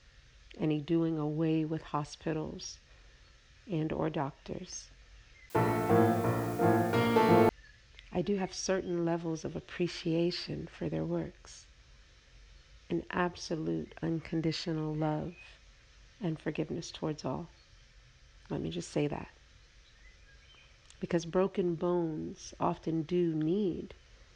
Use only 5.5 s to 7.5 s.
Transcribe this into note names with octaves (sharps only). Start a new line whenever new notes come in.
A#1 A3 A4
A2 F3 A#3
A#1
A2 F3 A#3
A#1 A#3 A#4
A3 A4
A2 F3 A#3